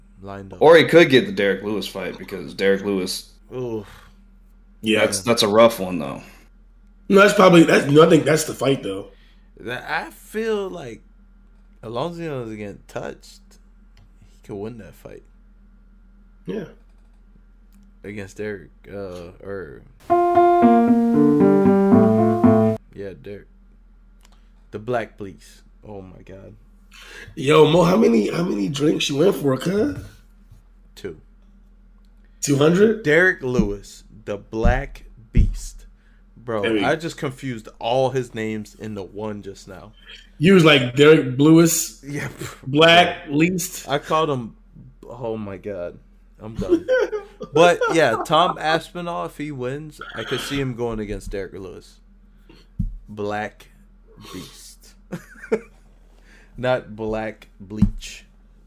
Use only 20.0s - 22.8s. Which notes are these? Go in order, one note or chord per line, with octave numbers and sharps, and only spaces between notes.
F4
F4
A#3
A#3
D3
G3
G3
A2
F4
A2